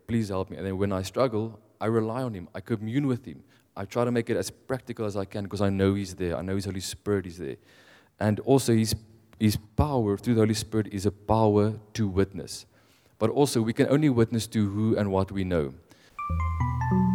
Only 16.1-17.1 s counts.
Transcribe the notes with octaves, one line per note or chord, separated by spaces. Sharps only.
D6
E2
C6
B2 B5
A5
F#3